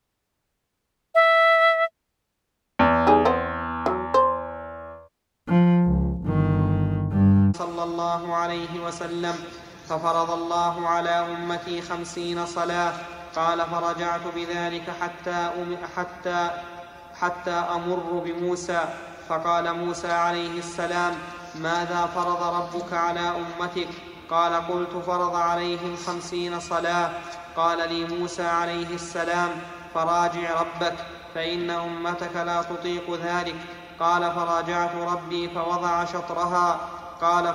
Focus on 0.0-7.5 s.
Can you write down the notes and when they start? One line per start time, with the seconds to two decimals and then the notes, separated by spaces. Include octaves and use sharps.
1.15 E5
2.79 E2
3.07 G3 D#4 G#4
3.25 B3 C4
3.86 F#3
4.14 C5
5.47 F3
5.83 C#2
6.22 G1 D#3
7.11 G2 G3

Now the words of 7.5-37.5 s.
صلى الله عليه وسلم ففرض الله على أمتي خمسين صلاة. قال فرجعت بذلك حتى, أم حتى, حتى أمر بموسى. فقال موسى عليه السلام ماذا فرض ربك على أمتك؟ قال قلت فرض عليهم خمسين صلاة. قال لي موسى عليه السلام فراجع ربك فإن أمتك لا تطيق ذلك. قال فراجعت ربي فوضع شطرها. قال